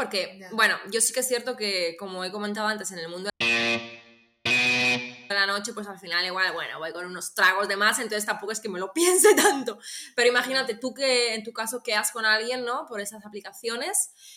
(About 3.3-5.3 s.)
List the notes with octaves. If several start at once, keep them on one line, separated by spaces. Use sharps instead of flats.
A#2
A#2
B2